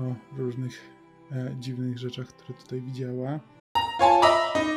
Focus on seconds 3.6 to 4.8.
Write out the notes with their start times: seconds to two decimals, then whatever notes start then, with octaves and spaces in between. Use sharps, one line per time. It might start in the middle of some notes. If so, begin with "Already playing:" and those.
3.75 A#5
3.99 F4 C#5 G#5 A5
4.22 D#5 E5 A#5 B5 D6
4.55 D#4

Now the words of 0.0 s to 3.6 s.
o różnych e, dziwnych rzeczach, które tutaj widziała.